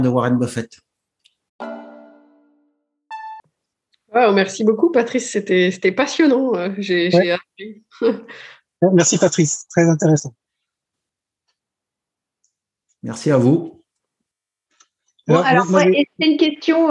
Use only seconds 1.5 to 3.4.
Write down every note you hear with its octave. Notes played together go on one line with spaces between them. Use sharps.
A#3 D4 E5
A5